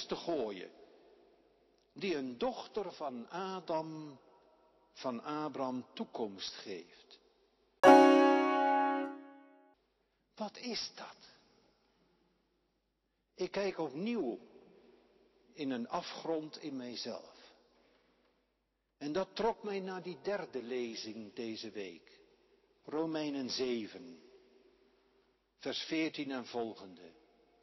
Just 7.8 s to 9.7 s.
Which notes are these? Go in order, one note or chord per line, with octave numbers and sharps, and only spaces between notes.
C#4 D#4 F#4 C#5